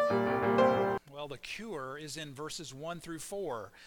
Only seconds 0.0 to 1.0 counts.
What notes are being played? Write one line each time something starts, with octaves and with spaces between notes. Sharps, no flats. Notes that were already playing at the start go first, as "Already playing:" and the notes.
Already playing: D5
A#2 G3
C2
A#2 G3
C2 C5
A#2 G3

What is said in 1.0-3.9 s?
Well, the cure is in verses 1 through 4.